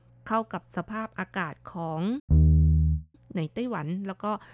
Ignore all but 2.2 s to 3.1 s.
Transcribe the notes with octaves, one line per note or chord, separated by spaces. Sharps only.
D#2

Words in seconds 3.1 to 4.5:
ในไต้หวัน แล้วก็